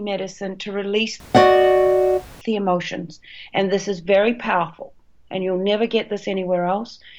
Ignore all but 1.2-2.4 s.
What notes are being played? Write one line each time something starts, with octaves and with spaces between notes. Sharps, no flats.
F#4 D5 D#5 F#5